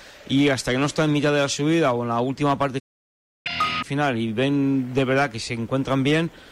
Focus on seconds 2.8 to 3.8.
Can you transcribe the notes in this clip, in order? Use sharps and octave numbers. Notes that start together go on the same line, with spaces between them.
E2 F5
D#6